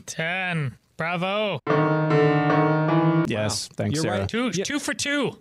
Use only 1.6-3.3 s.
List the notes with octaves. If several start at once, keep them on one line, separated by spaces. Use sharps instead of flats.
D3
D#3
D3
D#3
E3